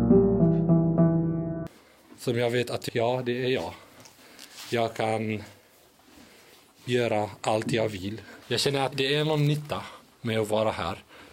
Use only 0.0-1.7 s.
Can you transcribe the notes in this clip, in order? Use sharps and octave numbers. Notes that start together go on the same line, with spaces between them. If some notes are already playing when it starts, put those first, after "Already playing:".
Already playing: B1 A#2
G3
E3
E3
E3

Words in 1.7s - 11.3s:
Som jag vet att ja, det är jag. Jag kan göra allt jag vill. Jag känner att det är någon nytta med att vara här,